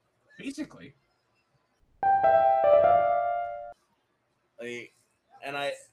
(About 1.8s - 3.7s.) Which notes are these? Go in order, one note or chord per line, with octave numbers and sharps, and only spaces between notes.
G5
E5 G5
D5
E5
D5 F5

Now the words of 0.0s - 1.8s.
Basically,